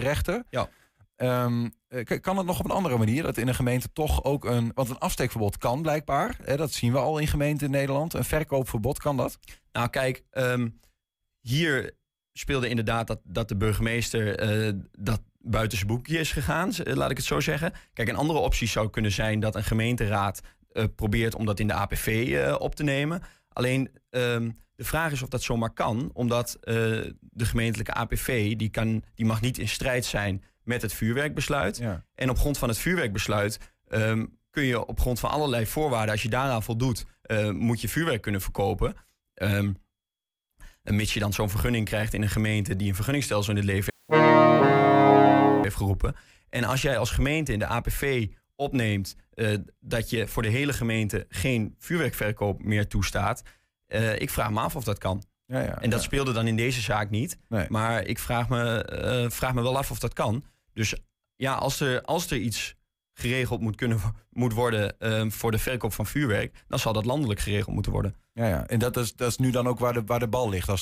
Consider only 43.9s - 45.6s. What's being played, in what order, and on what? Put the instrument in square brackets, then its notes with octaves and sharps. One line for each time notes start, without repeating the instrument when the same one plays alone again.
[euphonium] A#2 [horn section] D#3
[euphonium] G#2 [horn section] C#3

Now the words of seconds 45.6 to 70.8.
heeft geroepen. En als jij als gemeente in de APV opneemt eh, dat je voor de hele gemeente geen vuurwerkverkoop meer toestaat. eh, ik vraag me af of dat kan. Ja, ja, En dat ja. speelde dan in deze zaak niet. Nee. Maar ik vraag me, eh, vraag me wel af of dat kan. Dus ja, als er, als er iets geregeld moet, kunnen, moet worden voor de verkoop van vuurwerk, dan zal dat landelijk geregeld moeten worden. Ja, ja. En dat is, dat is nu dan ook waar de, waar de bal ligt als